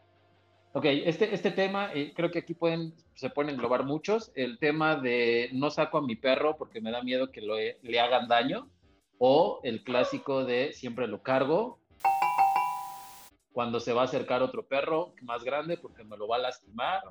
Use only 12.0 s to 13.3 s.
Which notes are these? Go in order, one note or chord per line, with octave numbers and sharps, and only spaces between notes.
G5 A#5
G#5 B5
G5 A#5
G#5 B5